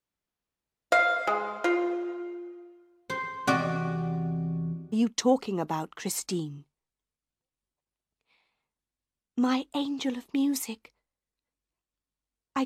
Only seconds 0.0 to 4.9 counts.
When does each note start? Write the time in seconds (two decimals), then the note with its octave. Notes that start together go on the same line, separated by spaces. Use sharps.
0.92 F5
1.27 G#3
1.64 F4
3.10 C5
3.47 E2 C3 F#4 D5 D#5